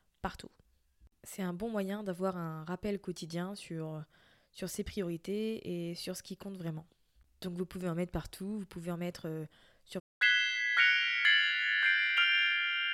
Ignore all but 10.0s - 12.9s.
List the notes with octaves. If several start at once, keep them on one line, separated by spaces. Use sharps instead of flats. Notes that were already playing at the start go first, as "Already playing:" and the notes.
F#6 G#6 B6 C7 E7 G7
F6 F#6 A#6 C#7 D7 F7
G#6 A6 C7 C#7 F#7
G6 C7 D7
F6 D7 F7 G7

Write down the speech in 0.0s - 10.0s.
partout. C'est un bon moyen d'avoir un rappel quotidien sur, sur ses priorités et sur ce qui compte vraiment. Donc vous pouvez en mettre partout, vous pouvez en mettre euh, sur